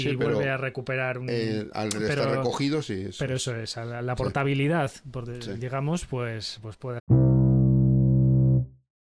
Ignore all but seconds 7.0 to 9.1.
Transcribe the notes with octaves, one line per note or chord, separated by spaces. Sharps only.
C2 C3